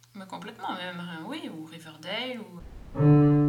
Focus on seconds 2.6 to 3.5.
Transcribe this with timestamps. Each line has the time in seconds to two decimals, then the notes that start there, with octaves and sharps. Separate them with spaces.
2.96 D3